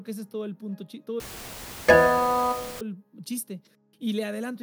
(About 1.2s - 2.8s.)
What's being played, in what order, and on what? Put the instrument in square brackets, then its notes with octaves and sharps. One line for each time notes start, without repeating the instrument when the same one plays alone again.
[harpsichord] E3 G#5 [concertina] B3 [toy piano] B4 C5 D#5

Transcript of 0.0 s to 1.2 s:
que ese es todo el punto, todo